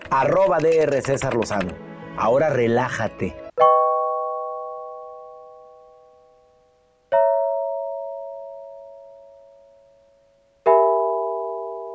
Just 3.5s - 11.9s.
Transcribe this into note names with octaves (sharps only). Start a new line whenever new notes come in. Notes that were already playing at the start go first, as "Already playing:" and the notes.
B4 D#5 G5 C#6
C#5 E5 A#5
G4 A#4 E5 G#5 B5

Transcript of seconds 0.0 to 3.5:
arroba DR César Lozano. Ahora relájate,